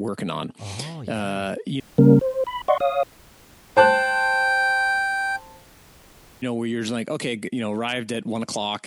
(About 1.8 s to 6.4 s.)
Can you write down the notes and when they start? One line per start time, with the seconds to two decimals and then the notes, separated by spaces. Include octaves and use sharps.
1.98 C#3 G3 A#3 C#4 A#4
2.21 C5
2.47 B5
2.68 D5 D#5 F#5 C6 C#6
2.80 C#5 F5 D#6
3.77 C5 G5 A5 F#6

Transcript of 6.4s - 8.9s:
know where you're just like, okay, you know, arrived at one o'clock,